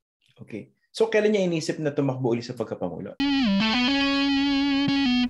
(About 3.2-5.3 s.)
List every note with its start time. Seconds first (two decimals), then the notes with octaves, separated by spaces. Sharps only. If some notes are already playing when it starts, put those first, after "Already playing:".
Already playing: C#4
3.47 G3
3.60 A3
3.73 B3
3.88 C#4
4.89 C#4
5.05 B3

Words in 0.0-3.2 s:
Okay. So, kailan niya inisip na tumakbo ulit sa pagkapangulo?